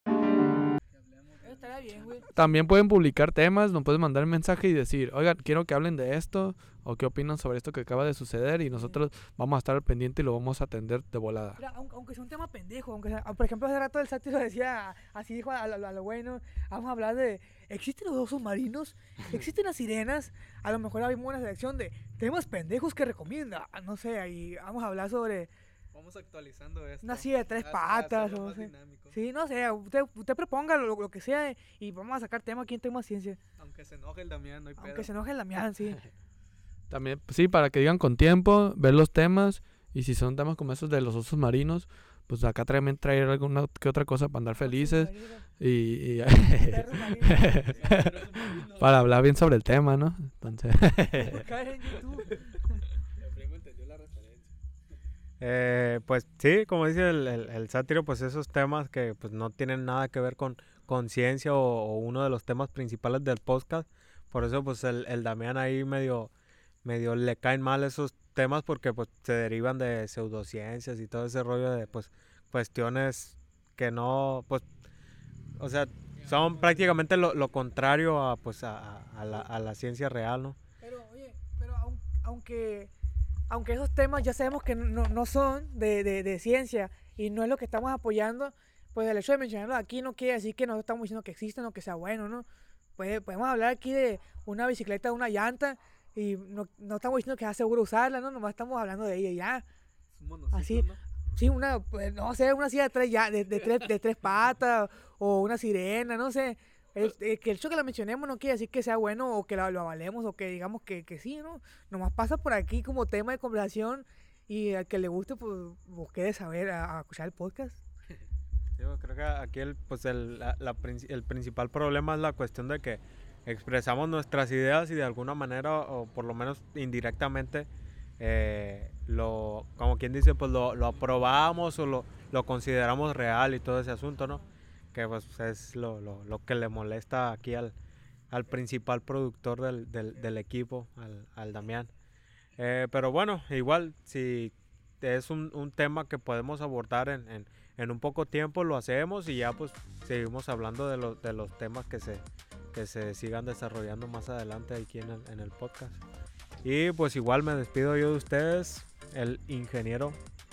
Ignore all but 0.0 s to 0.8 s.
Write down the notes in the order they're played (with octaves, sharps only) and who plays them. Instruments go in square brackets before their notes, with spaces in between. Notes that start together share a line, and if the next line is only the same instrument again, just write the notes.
[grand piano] G#3 [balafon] A#3 D4 G4
[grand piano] G3
D3
D3